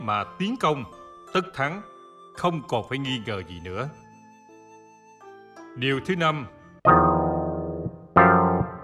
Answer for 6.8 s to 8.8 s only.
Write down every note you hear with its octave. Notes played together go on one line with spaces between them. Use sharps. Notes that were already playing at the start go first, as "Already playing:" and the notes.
E2 D#3 F3 D#5
F#2 F3 G4 A4 F5 A5